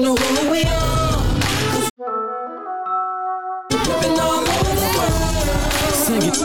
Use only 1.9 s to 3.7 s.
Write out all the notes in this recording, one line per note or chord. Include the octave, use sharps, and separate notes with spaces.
B3
A3 E6
B3
E4
G#4
F#4
F#4 E6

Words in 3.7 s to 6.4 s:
we're all over the world. Sing it,